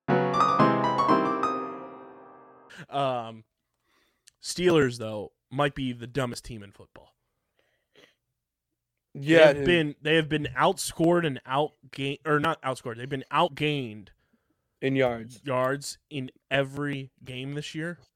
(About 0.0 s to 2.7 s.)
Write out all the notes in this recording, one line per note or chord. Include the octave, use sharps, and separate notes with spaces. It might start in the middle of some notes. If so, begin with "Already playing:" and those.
C#3 F#3 B3
D6
D#6
D6
C3 E3 G#3 C4 C6
B5
C#6
D#3 G3 C4 E4 C6
D6
D#6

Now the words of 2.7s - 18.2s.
Um, Steelers though might be the dumbest team in football. Yeah, they have dude. been they have been outscored and outgained or not outscored. They've been outgained in yards. yards in every game this year,